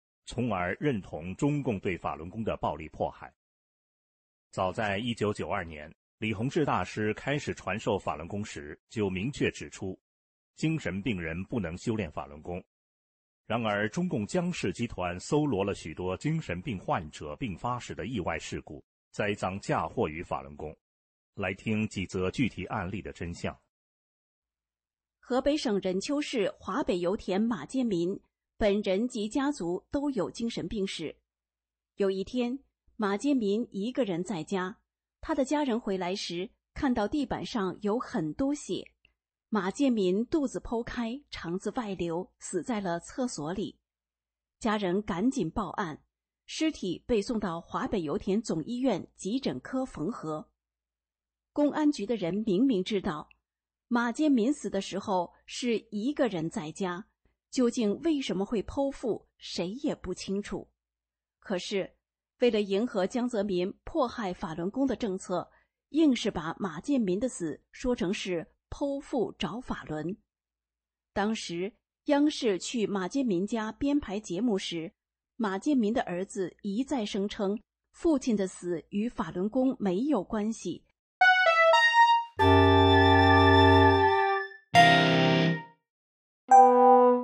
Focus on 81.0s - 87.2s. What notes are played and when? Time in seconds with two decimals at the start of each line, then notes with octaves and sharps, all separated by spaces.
81.21 F#5
81.46 E5
81.73 A#5
82.39 F#2 G4 A5 A6
84.75 C3 E3 D4 A#4 F5
86.51 B3 G5